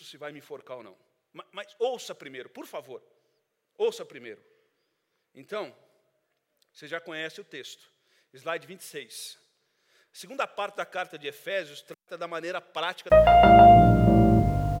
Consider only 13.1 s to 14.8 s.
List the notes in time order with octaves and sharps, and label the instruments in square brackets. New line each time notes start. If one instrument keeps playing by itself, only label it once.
[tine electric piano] A#1 [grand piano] D#5
[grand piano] F5
[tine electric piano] A2 G3 [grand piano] F5
[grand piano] F5
[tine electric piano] A#1
A2 G3
G1